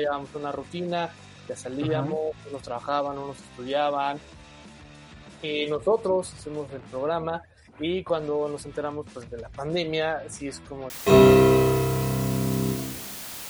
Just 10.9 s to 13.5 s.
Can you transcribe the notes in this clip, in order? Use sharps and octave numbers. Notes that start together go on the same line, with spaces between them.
C2 G2